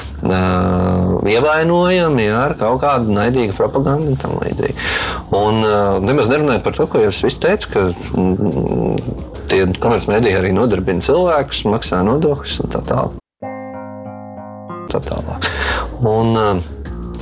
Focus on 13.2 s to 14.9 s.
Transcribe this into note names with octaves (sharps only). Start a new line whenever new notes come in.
G#2 C4
G#2
G#2
G#2
F3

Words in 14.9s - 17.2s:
Tā tālāk. Un, uh,